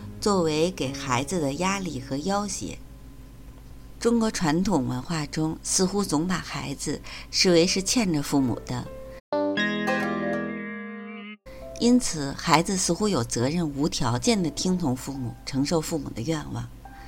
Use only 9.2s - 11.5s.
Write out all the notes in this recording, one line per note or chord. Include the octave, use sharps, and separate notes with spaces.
G2 D4
E2 G#3 G#6 A#6
G4 B4 C5
G3 F4
A#3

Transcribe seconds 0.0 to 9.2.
作为给孩子的压力和要挟。中国传统文化中，似乎总把孩子视为是欠着父母的，